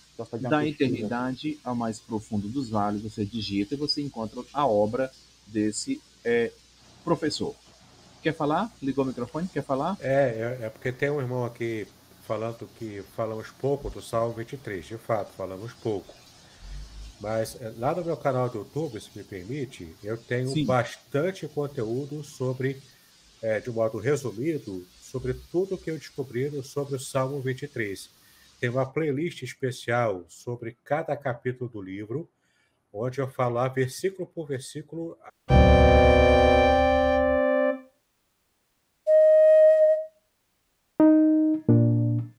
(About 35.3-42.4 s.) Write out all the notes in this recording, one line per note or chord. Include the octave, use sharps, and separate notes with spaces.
D1 C2 B2 C4 D5 G5
D#5
D#4
A#2 D4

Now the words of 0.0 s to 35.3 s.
Da eternidade ao mais profundo dos vales, você digita e você encontra a obra desse é, professor. Quer falar? Ligou o microfone? Quer falar? É, é, é, porque tem um irmão aqui falando que falamos pouco do Salmo 23. De fato, falamos pouco. Mas é, lá no meu canal do YouTube, se me permite, eu tenho Sim. bastante conteúdo sobre, é, de modo resumido, sobre tudo o que eu descobri sobre o Salmo 23. Tem uma playlist especial sobre cada capítulo do livro, onde eu falo versículo por versículo,